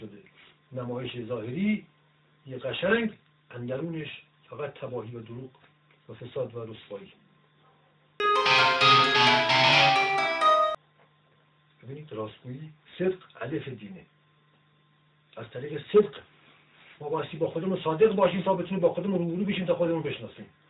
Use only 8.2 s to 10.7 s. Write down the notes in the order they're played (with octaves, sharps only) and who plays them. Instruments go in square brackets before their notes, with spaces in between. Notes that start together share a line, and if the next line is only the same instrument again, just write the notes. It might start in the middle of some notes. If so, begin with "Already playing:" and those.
Already playing: [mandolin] G#4
C5
[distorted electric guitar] C3
[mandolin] F5
[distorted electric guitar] C3 [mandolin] G#4
[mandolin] G#4
[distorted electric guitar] B2
[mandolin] E4
[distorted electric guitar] C3 [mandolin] E4
[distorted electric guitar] D3
[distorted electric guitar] C#3 [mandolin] G4
[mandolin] G4
E4
D#5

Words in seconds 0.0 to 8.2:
شده. نمایش ظاهری یه قشنگ اندرونش فقط تباهی و دروغ و فساد و رسوایی.